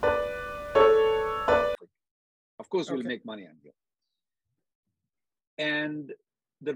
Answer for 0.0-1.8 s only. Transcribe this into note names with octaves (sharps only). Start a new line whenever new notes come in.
B4 D5
A4 C#5
B4 D5